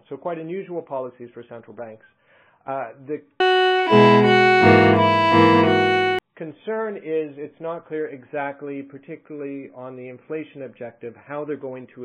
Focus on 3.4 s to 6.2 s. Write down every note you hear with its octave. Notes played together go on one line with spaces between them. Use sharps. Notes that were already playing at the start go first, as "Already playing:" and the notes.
Already playing: F#4
B2 G#3 B3 E4
F#4
G#2 E3 A#3
E4
G#2 E3 A#3
F#4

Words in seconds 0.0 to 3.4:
So quite unusual policies for central banks. Uh, the